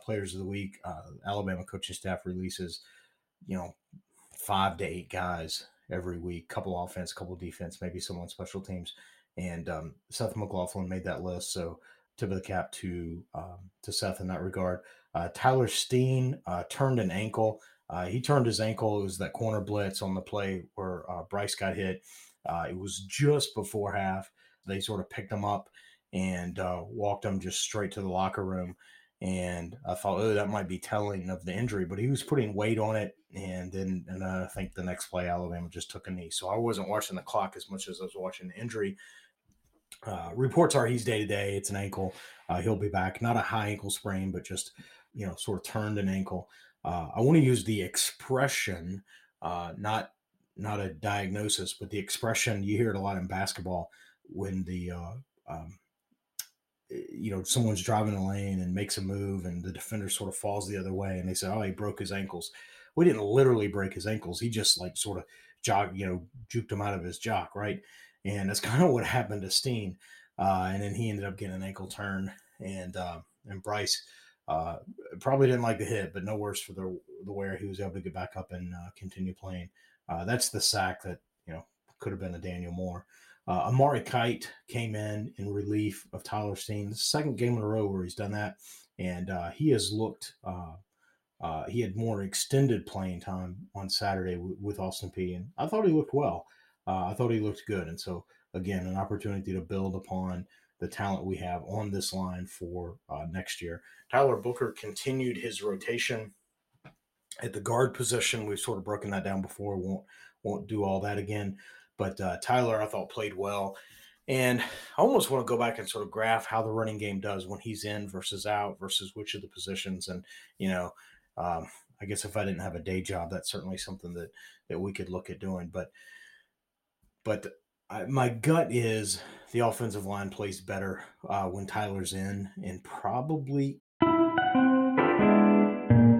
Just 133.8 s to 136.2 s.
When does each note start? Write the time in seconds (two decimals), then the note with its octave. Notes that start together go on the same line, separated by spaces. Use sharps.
134.02 E4
134.38 F#5
134.55 C4
134.98 D4 F4 G4 A4 B4
135.19 G#3 B3 D4 E4
135.90 A#2